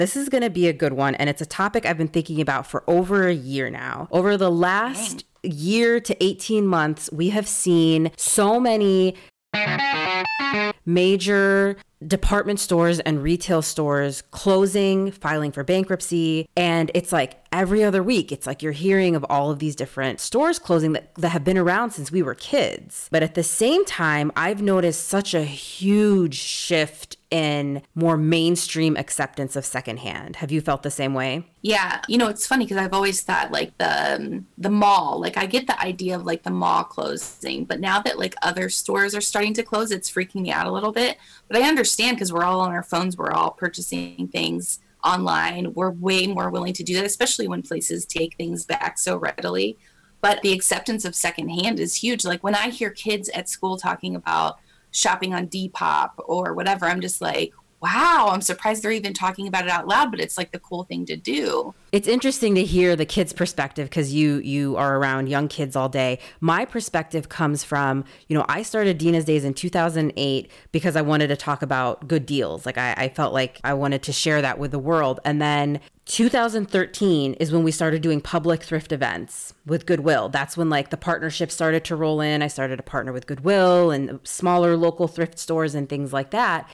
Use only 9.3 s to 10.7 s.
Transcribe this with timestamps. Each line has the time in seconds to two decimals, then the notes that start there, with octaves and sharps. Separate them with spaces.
9.54 G#3
9.66 D2
9.79 C#4
9.94 D#3
10.06 F#3
10.25 A5
10.39 C#4
10.54 G#3